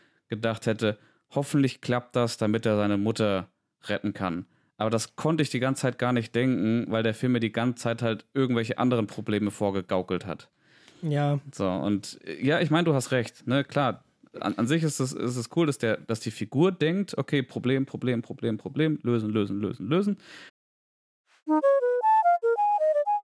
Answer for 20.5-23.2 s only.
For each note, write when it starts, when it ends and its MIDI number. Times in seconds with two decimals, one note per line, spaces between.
21.48 21.59 63
21.63 21.79 73
21.81 22.00 71
22.02 22.23 81
22.24 22.35 77
22.43 22.56 70
22.57 22.77 80
22.80 22.92 75
22.94 23.02 74
23.06 23.16 80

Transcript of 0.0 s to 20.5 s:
gedacht hätte, hoffentlich klappt das, damit er seine Mutter retten kann. Aber das konnte ich die ganze Zeit gar nicht denken, weil der Film mir die ganze Zeit halt irgendwelche anderen Probleme vorgegaukelt hat. Ja. So, und ja, ich meine, du hast recht. Ne? Klar, an, an sich ist es, ist es cool, dass, der, dass die Figur denkt, okay, Problem, Problem, Problem, Problem, lösen, lösen, lösen, lösen.